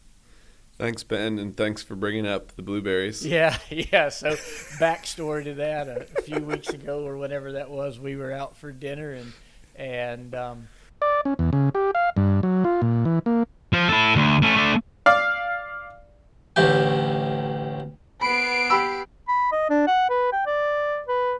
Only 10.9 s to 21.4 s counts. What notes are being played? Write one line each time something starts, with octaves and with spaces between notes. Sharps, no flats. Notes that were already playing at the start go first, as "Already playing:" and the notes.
D5
C#4
E2
C#3
G4
F5
G2
F#3
F4
A#2
E3
A#3
F3
E4 A4
D2
A3 C#4
A3 D4
D5 F5
A1 D2 A2 G4 G5
B3 B5 C7 D7
G4 B5 E6
B5
D#5
D4
F#5
B4
G5
D5
B4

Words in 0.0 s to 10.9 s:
Thanks, Ben, and thanks for bringing up the blueberries. Yeah, yeah. So, backstory to that: a, a few weeks ago, or whatever that was, we were out for dinner, and and um,